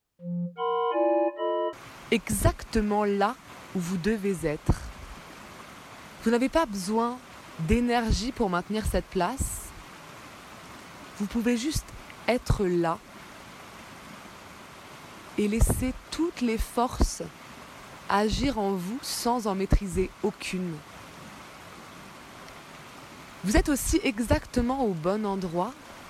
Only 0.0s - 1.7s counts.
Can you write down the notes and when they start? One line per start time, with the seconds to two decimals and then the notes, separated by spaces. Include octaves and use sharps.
0.21 F3
0.58 A#4 F#5 B5 C6
0.93 E4 F4 D5 G#5
1.38 F4 A4 D#5 B5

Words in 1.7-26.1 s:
exactement là où vous devez être. Vous n'avez pas besoin d'énergie pour maintenir cette place. Vous pouvez juste être là et laisser toutes les forces agir en vous sans en maîtriser aucune. Vous êtes aussi exactement au bon endroit